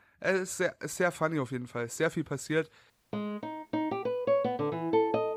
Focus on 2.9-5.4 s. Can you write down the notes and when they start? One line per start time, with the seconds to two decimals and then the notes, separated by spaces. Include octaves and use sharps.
3.13 G#3
3.43 D#4
3.73 D#4
3.91 G4
4.05 B4
4.27 C#5
4.44 B3
4.59 D3
4.72 E3
4.93 A4
5.14 D#5